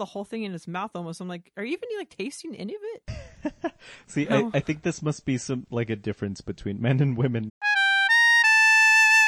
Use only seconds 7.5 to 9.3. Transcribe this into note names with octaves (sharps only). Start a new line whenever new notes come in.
G#5
G5
A#5
A5